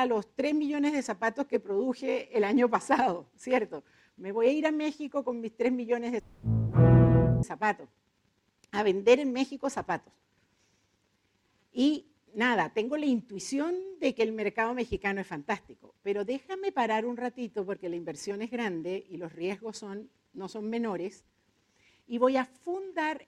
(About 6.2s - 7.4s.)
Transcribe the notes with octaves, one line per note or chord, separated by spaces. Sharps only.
A1
F1 B1 A#2 E3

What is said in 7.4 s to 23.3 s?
zapatos, a vender en México zapatos. Y nada, tengo la intuición de que el mercado mexicano es fantástico, pero déjame parar un ratito porque la inversión es grande y los riesgos son no son menores, y voy a fundar